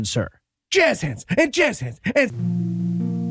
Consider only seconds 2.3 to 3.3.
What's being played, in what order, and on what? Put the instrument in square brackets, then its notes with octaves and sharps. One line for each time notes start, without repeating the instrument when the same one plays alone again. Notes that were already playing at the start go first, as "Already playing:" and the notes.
Already playing: [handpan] A#2
F3
E4
F3
A#3